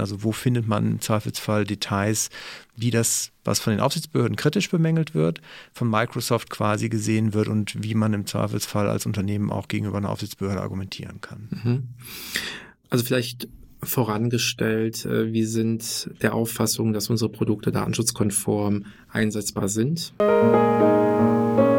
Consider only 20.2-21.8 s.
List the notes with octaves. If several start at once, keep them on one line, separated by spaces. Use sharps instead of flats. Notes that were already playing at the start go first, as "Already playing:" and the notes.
Already playing: G#3 D#5
A#4
A#2
G#4
G#3 D#4
A#2
A#2 C#4